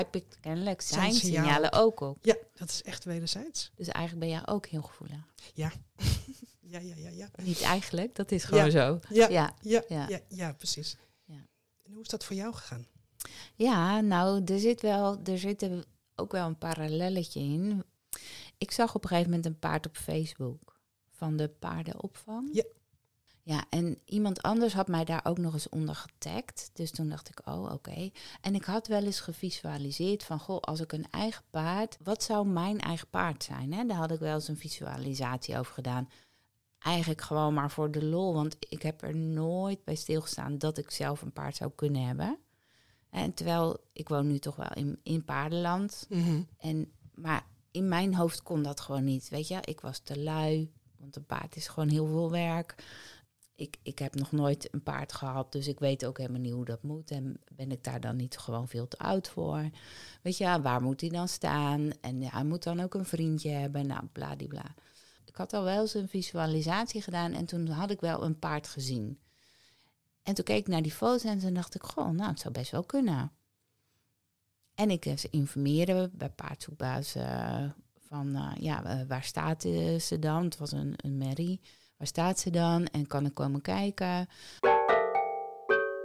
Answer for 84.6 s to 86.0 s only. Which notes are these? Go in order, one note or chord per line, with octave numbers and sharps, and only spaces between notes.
G4 A#4 C5 D5 G5 A5
A4 A#4 C5 E5 F5 D6
G5
G4 A4 C#5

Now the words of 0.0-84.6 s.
pikt kennelijk Zijn signalen ook op. Ja, dat is echt wederzijds. Dus eigenlijk ben jij ook heel gevoelig. Ja. ja, ja, ja, ja. Niet eigenlijk, dat is gewoon zo. Ja, Ja. ja, Ja. ja. precies. Ja. En hoe is dat voor jou gegaan? Ja, nou, er zit wel, er zit er ook wel een parallelletje in. Ik zag op een gegeven moment een paard op Facebook van de paardenopvang. Ja. Ja, en iemand anders had mij daar ook nog eens onder getagd. Dus toen dacht ik, oh, oké. En ik had wel eens gevisualiseerd van, goh, als ik een eigen paard, wat zou mijn eigen paard zijn? Hè? Daar had ik wel eens een visualisatie over gedaan. Eigenlijk gewoon maar voor de lol, want ik heb er nooit bij stilgestaan dat ik zelf een paard zou kunnen hebben. En terwijl ik woon nu toch wel in, in paardenland. En, maar in mijn hoofd kon dat gewoon niet. Weet je, ik was te lui, want een paard is gewoon heel veel werk. Ik, ik heb nog nooit een paard gehad, dus ik weet ook helemaal niet hoe dat moet. En ben ik daar dan niet gewoon veel te oud voor? Weet je, waar moet hij dan staan? En ja, hij moet dan ook een vriendje hebben, nou, bladibla. Ik had al wel eens een visualisatie gedaan en toen had ik wel een paard gezien. En toen keek ik naar die foto's en dacht ik, goh, nou, het zou best wel kunnen. En ik ze informeerde bij paardzoekbaas eh, van, eh, ja, eh, waar staat eh, ze dan? Het was een, een merrie. Waar staat ze dan? En kan ik komen kijken?